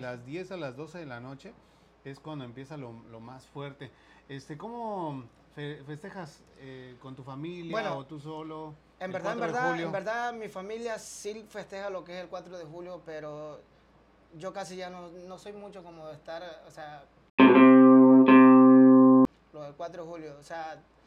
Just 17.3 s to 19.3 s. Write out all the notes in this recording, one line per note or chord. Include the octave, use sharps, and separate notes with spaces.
C3
B2
C3
C3